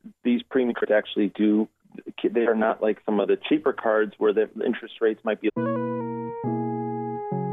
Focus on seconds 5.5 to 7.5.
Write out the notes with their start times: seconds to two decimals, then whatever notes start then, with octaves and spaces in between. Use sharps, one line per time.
5.56 B2 A#3 E4 B4
5.66 C#5
5.76 B4
6.01 A#4
6.44 B2 A#3 E4 G#4
7.32 C#3 F#3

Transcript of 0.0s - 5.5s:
these premium cards actually do. They are not like some of the cheaper cards where the interest rates might be